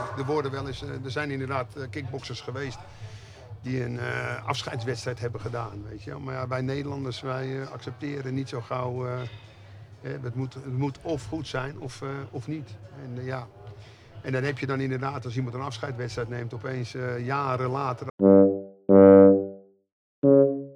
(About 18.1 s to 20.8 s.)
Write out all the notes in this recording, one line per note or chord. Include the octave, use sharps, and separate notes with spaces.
G2
G2
C#3